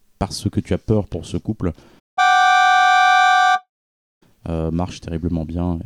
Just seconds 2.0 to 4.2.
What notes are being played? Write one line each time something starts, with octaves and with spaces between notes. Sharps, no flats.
F#5 G5 D6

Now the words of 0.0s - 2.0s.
parce que tu as peur pour ce couple,